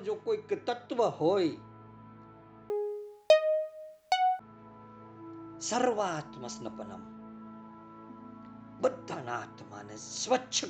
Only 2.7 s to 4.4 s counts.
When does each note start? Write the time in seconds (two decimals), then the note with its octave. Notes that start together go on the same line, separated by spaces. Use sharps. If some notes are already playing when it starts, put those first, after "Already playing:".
Already playing: G#4
3.30 D#5
4.12 F#5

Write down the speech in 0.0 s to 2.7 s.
જો કોઈક તત્વ હોય